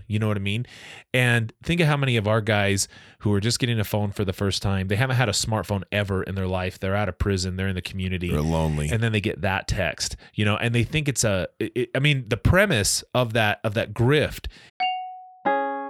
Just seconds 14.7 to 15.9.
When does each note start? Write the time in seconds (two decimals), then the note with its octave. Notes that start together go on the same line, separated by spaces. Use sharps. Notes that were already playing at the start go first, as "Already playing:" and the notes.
14.80 F#5 F7
15.45 C#4 G#4